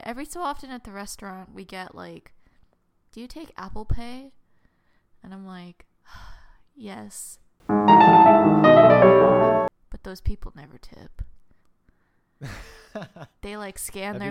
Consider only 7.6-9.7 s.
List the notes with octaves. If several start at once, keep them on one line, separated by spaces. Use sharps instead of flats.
G#2
A1 A#5
A5
A1
A5
G#2 E5
D#3
B2 D#5
E5
B1
D5
G3 C#5
B1
A3